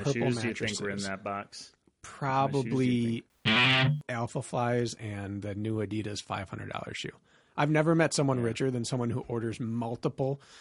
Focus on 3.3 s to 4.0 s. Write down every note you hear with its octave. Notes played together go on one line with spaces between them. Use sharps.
A2
B2
C3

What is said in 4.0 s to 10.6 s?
Alphaflys and the new Adidas $500 shoe. I've never met someone richer than someone who orders multiple